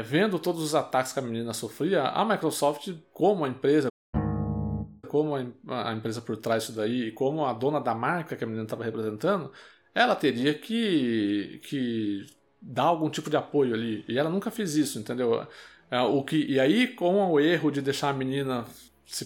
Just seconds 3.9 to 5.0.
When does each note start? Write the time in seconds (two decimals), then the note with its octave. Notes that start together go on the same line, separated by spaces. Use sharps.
4.14 D2 G#2 D#3